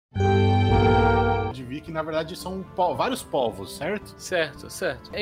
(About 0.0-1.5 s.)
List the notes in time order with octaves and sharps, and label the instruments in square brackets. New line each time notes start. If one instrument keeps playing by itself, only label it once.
[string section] E2 A4 G5 [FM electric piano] G2 G4
[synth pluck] A#1 [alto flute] A#3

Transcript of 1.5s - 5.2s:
de viking, na verdade, são po- vários povos, certo? Certo, certo. É